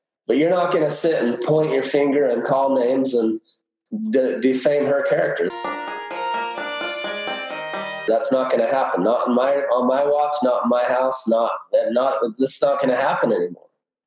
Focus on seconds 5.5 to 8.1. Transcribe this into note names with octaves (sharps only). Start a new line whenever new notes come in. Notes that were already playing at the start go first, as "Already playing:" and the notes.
Already playing: F4 A#4
D4
G#4
F3 A#4
A#3
D4 D5
F4
G#3
C4
D#3 D#5
G3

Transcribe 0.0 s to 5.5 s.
But you're not going to sit and point your finger and call names and de- defame her character.